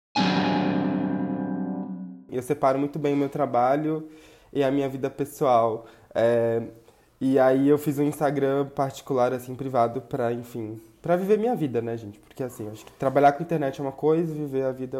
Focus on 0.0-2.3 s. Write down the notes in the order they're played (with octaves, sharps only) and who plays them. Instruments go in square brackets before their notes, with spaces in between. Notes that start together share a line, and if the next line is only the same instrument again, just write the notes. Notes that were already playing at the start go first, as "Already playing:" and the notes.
[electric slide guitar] F#3 G3 C4 D4 G#5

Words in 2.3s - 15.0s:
Eu separo muito bem o meu trabalho e a minha vida pessoal. É, e aí eu fiz um Instagram particular, assim, privado, para enfim, para viver minha vida, né, gente? Porque, assim, acho que trabalhar com internet é uma coisa e viver a vida é